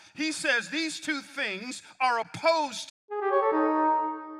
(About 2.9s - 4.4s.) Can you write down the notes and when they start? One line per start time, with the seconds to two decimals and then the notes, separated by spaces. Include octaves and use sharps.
3.11 G#4
3.21 G4
3.32 C#5
3.42 A4
3.52 D#4